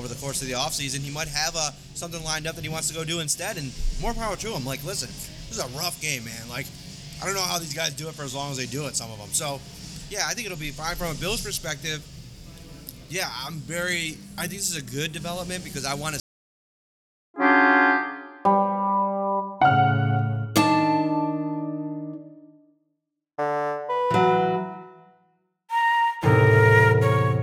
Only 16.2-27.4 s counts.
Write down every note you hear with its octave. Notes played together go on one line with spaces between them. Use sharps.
F#3 C#4 D4 F4 G4 G#4
G3
A2 C#3 F#5 F6
D#3 D4 A5
D3
B4
E3 F#3
A#5
E2 A2 C3 A#4
C#5